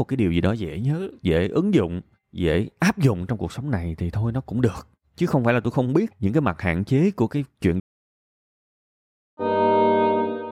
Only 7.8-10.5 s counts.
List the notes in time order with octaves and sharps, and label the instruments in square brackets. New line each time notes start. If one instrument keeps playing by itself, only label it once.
[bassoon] G2 [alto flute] A#3 [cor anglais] D#4